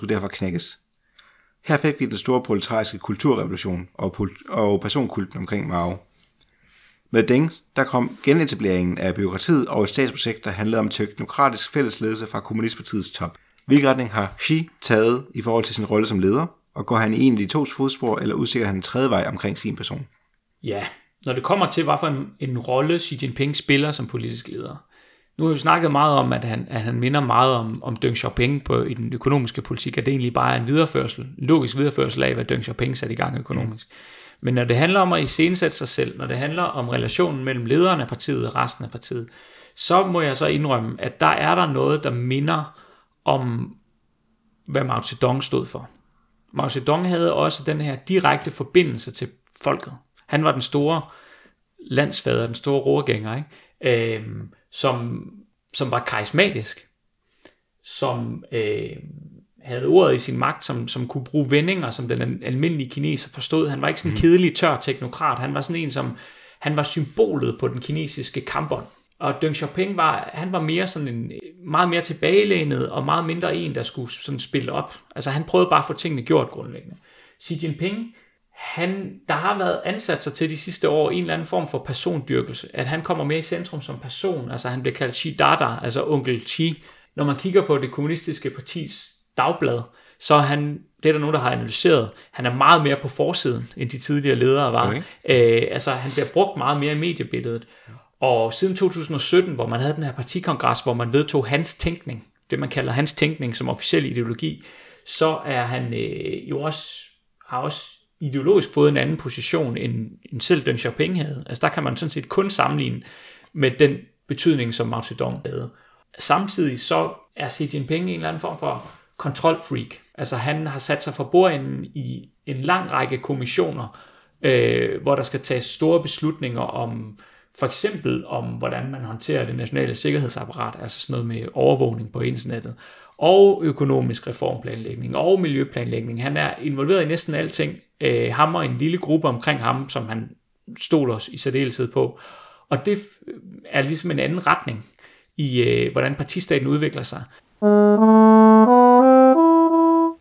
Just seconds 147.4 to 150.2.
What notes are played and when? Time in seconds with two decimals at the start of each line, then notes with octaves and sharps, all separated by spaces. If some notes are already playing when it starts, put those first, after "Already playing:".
147.63 G#3
147.97 A3
148.66 B3
149.00 C4
149.35 E4
149.70 E4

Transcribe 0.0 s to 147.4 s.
skulle derfor knækkes. Her fik vi den store proletariske kulturrevolution og, og personkulten omkring Mao. Med Deng, der kom genetableringen af byråkratiet og et statsprojekt, der handlede om teknokratisk fællesledelse fra Kommunistpartiets top. Hvilken retning har Xi taget i forhold til sin rolle som leder, og går han i en af de tos fodspor, eller udsikker han en tredje vej omkring sin person? Ja, når det kommer til, hvad for en, en rolle Xi Jinping spiller som politisk leder. Nu har vi snakket meget om, at han, at han minder meget om, om Deng Xiaoping på, i den økonomiske politik, at det egentlig bare er en videreførsel, en logisk videreførsel af, hvad Deng Xiaoping satte i gang økonomisk. Mm. Men når det handler om at iscenesætte sig selv, når det handler om relationen mellem lederen af partiet og resten af partiet, så må jeg så indrømme, at der er der noget, der minder om, hvad Mao Zedong stod for. Mao Zedong havde også den her direkte forbindelse til folket. Han var den store landsfader, den store rorgænger, ikke? Øhm, som, som var karismatisk, som øh, havde ordet i sin magt, som, som kunne bruge vendinger, som den al- almindelige kineser forstod. Han var ikke sådan en kedelig, tør teknokrat. Han var sådan en, som han var symbolet på den kinesiske kampånd. Og Deng Xiaoping var, han var mere sådan en, meget mere tilbagelænet, og meget mindre en, der skulle sådan spille op. Altså han prøvede bare at få tingene gjort grundlæggende. Xi Jinping, han, der har været ansat sig til de sidste år en eller anden form for persondyrkelse, at han kommer mere i centrum som person, altså han bliver kaldt Xi Dada, altså onkel Xi. Når man kigger på det kommunistiske partis dagblad, så er han, det er der nogen, der har analyseret, han er meget mere på forsiden, end de tidligere ledere var. Okay. Øh, altså han bliver brugt meget mere i mediebilledet. Og siden 2017, hvor man havde den her partikongres, hvor man vedtog hans tænkning, det man kalder hans tænkning som officiel ideologi, så er han øh, jo også, har også ideologisk fået en anden position, end, end selv Deng Xiaoping havde. Altså der kan man sådan set kun sammenligne med den betydning, som Mao Zedong havde. Samtidig så er Xi Jinping en eller anden form for kontrolfreak. Altså han har sat sig for bordenden i en lang række kommissioner, øh, hvor der skal tages store beslutninger om for eksempel om, hvordan man håndterer det nationale sikkerhedsapparat, altså sådan noget med overvågning på internettet, og økonomisk reformplanlægning, og miljøplanlægning. Han er involveret i næsten alting. Øh, ham og en lille gruppe omkring ham, som han stoler i særdeleshed på. Og det øh, er ligesom en anden retning i, øh, hvordan partistaten udvikler sig,